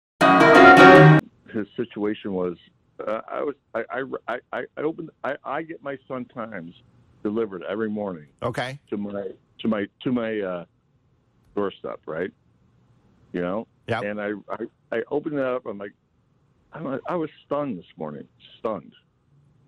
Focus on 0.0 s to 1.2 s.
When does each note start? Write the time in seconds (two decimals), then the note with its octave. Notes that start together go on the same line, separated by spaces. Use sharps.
0.21 F#2 A2 D#5
0.40 C3 E4 A#4
0.54 G#3 C4 C#4 F4 F#4
0.77 F#3 C#4 D#4 F#4 G4 C#5
0.95 D#3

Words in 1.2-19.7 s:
his situation was, uh, I was, I, I, I, I opened, I, I get my Sun Times delivered every morning Okay. to my to my to my uh, doorstep, right? You know, Yeah. and I, I I opened it up. I'm like, I'm, I was stunned this morning, stunned,